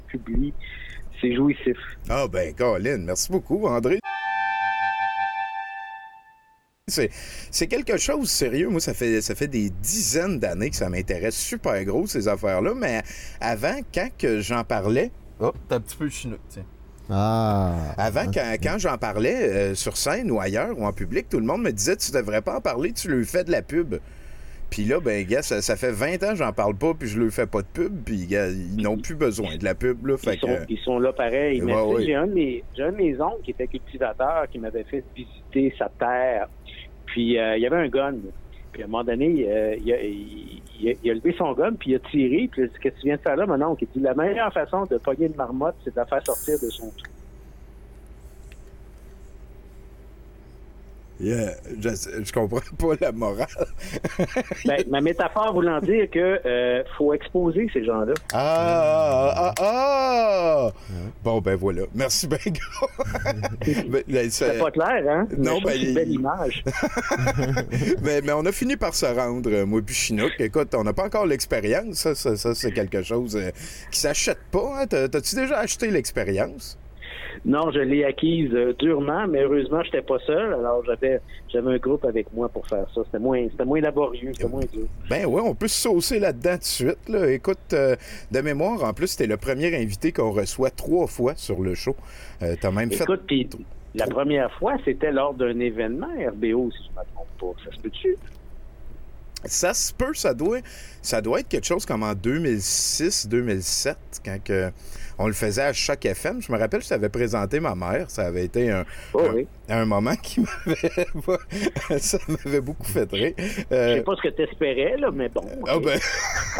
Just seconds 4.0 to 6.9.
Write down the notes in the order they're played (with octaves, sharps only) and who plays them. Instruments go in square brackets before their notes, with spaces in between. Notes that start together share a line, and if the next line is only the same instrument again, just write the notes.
[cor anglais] G5 [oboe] A5